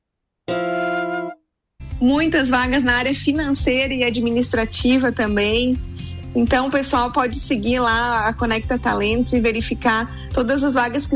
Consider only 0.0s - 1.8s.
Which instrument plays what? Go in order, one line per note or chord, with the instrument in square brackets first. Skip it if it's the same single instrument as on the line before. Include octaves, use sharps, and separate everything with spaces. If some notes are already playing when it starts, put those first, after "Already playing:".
[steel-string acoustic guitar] F3 E4 [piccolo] F5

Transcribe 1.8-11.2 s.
muitas vagas na área financeira e administrativa também. Então, o pessoal pode seguir lá a Conecta Talentos e verificar todas as vagas que